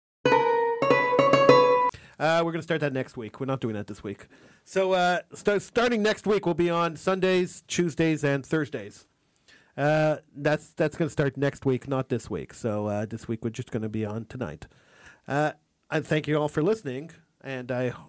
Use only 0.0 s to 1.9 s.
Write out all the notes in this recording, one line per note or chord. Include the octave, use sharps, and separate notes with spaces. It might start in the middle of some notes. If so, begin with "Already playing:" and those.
B4
A#4
C#5
B4
C#5
C#5
B4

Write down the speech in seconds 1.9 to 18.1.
Uh, we're going to start that next week. We're not doing that this week. So uh, st- starting next week, we'll be on Sundays, Tuesdays, and Thursdays. Uh, that's that's going to start next week, not this week. So uh, this week we're just going to be on tonight. Uh, I thank you all for listening, and I